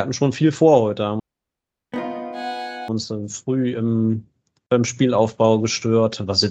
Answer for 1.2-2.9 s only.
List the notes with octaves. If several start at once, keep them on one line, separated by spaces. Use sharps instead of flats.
B3 D#4 F4
F#5 G#5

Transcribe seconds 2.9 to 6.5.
uns früh im, beim Spielaufbau gestört, was sie